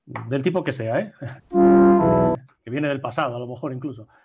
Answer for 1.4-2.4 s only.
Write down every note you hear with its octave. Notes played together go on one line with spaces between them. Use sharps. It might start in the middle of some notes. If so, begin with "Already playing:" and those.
G3 C#4 F4
B1 E2 E3 E4 A5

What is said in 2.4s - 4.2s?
que viene del pasado, a lo mejor incluso,